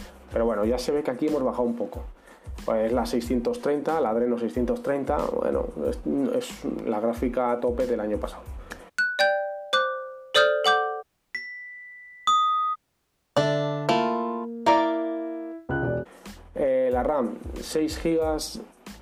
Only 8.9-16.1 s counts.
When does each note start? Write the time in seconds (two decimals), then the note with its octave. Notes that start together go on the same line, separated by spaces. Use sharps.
8.98 F#6
9.19 D5 G5 G6
9.73 C5 D6 F#6
10.34 A4 C5 D5 D#6 F6 G6
10.65 A4 F#5 D6 G6
11.35 B6
12.27 D#6
13.36 D3 D4 D5 E5
13.89 A3 A#3 E4 F4
14.66 A#3 E4 A#4 D5
15.69 C#2 F#6
15.82 E1 D5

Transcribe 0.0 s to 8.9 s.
Pero bueno, ya se ve que aquí hemos bajado un poco. Pues la 630, la Adreno 630, bueno, es, la gráfica a tope del año pasado.